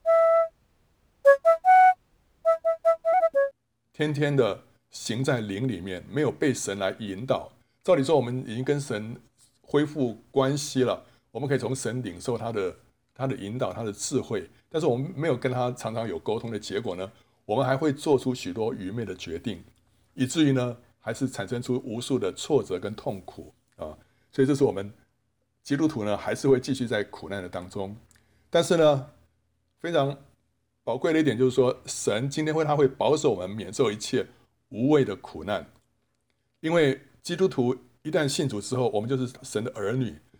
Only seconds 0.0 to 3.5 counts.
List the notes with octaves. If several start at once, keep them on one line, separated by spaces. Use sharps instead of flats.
E5
C#5
E5
F#5
E5
E5
E5
E5
F#5
E5
C#5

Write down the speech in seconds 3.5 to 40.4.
天天的。行在灵里面，没有被神来引导。照理说，我们已经跟神恢复关系了，我们可以从神领受他的他的引导，他的智慧。但是我们没有跟他常常有沟通的结果呢，我们还会做出许多愚昧的决定，以至于呢，还是产生出无数的挫折跟痛苦啊。所以这是我们基督徒呢，还是会继续在苦难的当中。但是呢，非常宝贵的一点就是说，神今天会他会保守我们免受一切。无谓的苦难，因为基督徒一旦信主之后，我们就是神的儿女，